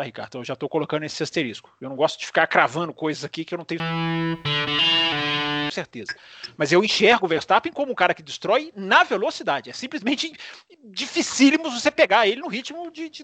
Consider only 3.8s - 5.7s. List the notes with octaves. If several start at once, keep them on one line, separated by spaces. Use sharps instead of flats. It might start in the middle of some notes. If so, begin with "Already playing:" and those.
Already playing: E3
D3
D3
E3
D3